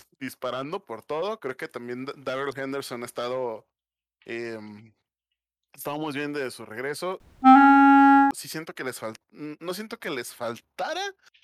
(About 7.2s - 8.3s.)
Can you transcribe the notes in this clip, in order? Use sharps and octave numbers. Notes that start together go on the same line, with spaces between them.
C4
C#4